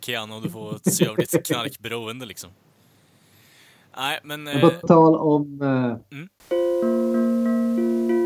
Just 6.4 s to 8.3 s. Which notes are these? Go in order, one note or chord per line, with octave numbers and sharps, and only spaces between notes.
F4 C5
A#3
A#3
A#3
F4
F4